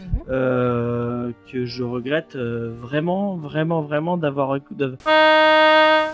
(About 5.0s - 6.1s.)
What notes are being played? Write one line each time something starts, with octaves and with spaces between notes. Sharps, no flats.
D#4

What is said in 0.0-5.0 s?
euh, que je regrette vraiment vraiment vraiment d'avoir